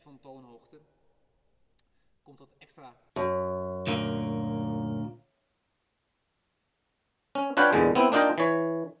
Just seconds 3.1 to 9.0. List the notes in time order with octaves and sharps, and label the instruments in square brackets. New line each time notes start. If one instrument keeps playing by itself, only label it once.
[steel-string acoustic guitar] F#2
[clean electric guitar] D2 A#2 A#3
[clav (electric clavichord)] C#4
D4 F4 B4 C#5 F#5 G5
E2 A#2 D3 G#3
B3 C4 E4
A#3 D4 D#4 F4 G5 A#5
E3 C#5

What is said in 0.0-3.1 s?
van toonhoogte, komt dat extra